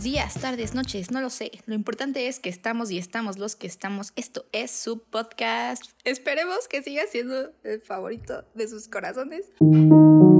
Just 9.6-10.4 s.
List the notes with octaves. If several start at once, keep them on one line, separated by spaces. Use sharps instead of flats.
D#3
D#4
F#3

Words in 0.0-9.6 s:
días, tardes, noches, no lo sé. Lo importante es que estamos y estamos los que estamos. Esto es su podcast. Esperemos que siga siendo el favorito de sus corazones,